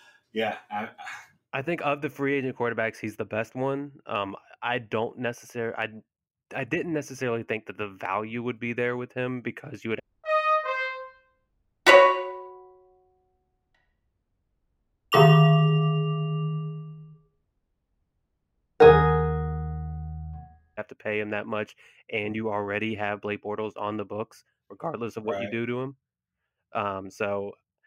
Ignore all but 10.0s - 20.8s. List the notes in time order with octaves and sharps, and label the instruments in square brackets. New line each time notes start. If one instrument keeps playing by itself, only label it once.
[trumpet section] D#5
C5
[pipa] F#4 B4 C#5
[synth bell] D3 D#3 G#4 D6 F7
[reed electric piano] D#2 F#5 [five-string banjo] G#4 A#4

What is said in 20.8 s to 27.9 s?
have to pay him that much, and you already have Blake Bortles on the books, regardless of what right. you do to him. Um, so